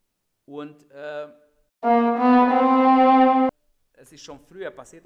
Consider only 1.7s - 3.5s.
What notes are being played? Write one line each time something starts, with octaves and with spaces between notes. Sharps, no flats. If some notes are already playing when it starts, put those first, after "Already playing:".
A#3
B3
C4